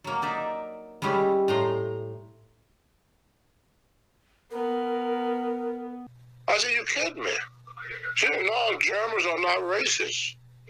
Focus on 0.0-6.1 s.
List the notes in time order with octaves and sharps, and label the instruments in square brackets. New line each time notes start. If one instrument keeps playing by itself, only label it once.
[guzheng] F#3 A#3
D#4 D5 E5
G3 G#3 C#4 E4 G4
A2 A#5 C6
[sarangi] B3 [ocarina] A#4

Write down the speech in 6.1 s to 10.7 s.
I said, you kidding me? She said, no, Germans are not racist.